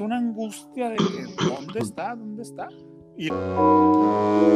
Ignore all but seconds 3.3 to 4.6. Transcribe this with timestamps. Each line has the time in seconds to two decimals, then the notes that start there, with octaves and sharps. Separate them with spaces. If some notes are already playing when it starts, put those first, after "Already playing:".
Already playing: F#2 B4 F#5 C#6
3.56 D#4 A#4 C#5 F#5 B5
3.97 G#2
4.36 E4 G#4 B4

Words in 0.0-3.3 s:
una angustia de dónde está, dónde está. Y